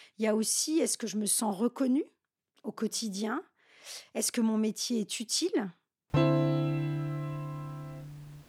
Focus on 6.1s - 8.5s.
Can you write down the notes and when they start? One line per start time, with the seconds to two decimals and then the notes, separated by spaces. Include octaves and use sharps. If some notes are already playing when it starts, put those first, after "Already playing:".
6.14 D3 C4 E4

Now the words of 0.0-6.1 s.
Il y a aussi, est-ce que je me sens reconnue au quotidien? Est-ce que mon métier est utile?